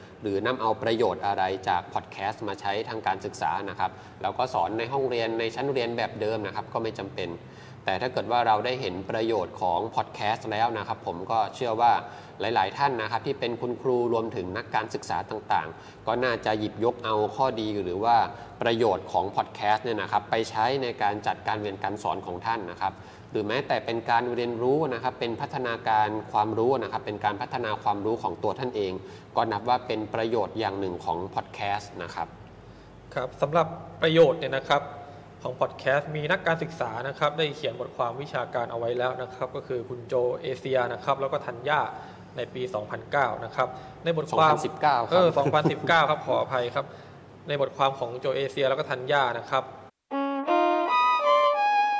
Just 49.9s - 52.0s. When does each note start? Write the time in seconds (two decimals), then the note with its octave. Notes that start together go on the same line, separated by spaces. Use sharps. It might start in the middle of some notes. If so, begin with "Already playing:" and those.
50.12 C#4
50.46 D#4 F4
50.88 B5 D#6
51.22 D5 C6
51.55 G#5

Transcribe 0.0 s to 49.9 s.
หรือนำเอาประโยชน์อะไรจากพอดแคสต์มาใช้ทางการศึกษานะครับแล้วก็สอนในห้องเรียนในชั้นเรียนแบบเดิมนะครับก็ไม่จำเป็นแต่ถ้าเกิดว่าเราได้เห็นประโยชน์ของพอดแคสต์แล้วนะครับ ผมก็เชื่อว่าหลาย ๆ ท่านนะครับ ที่เป็นคุณครูรวมถึงนักการศึกษาต่างๆ ก็น่าจะหยิบยกเอาข้อดีหรือว่าประโยชน์ของพอดแคสต์เนี่ยนะครับไปใช้ในการจัดการเรียนการสอนของท่านนะครับหรือแม้แต่เป็นการเรียนรู้นะครับ เป็นพัฒนาการความรู้นะครับ เป็นการพัฒนาความรู้ของตัวท่านเองก็นับว่าเป็นประโยชน์อย่างหนึ่งของพอดแคสต์นะครับครับสำหรับประโยชน์เนี่ยนะครับของพอดแคสต์มีนักการศึกษานะครับได้เขียนบทความวิชาการเอาไว้แล้วนะครับ ก็คือคุณโจเอเชียนะครับแล้วก็ธัญญาในปี 2009 นะครับ ในบทความ2019เออ 2019 ครับขออภัยครับ ในบทความของโจเอเชียแล้วก็ธัญญานะครับ